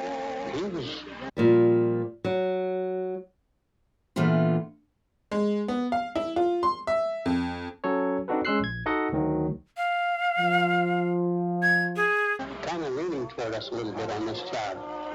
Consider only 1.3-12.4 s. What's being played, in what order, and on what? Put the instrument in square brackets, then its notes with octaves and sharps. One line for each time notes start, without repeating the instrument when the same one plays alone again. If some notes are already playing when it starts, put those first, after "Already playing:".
[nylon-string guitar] A#2 F3 G3
F#3
[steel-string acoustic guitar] A#2 D3 E3 A3 B3 F4
[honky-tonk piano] G#3
B3
F5
E4
F4
C6
E5
F2
[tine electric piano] F#3 C#4 A4 C#5
C4 D4 D#4 F#4 A4 B4
G#3 C#4 C6 E6 F#6 C7
A#1 G#6
D#4 F#4 A4 D#5 F#5
D2 D#3 F#3
[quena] F5
[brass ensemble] F3
[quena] G#6
G#4